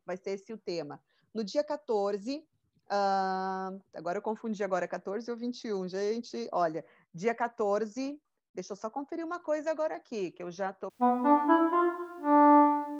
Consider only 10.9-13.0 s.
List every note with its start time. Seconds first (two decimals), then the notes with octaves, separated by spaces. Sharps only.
11.01 B3
11.25 D4
11.48 E4
11.73 F4
12.20 D4